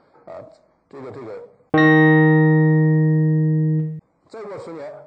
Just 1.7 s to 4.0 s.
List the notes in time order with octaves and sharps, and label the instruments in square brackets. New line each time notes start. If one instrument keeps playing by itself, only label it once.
[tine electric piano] D#3 A#6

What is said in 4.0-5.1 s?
再过十年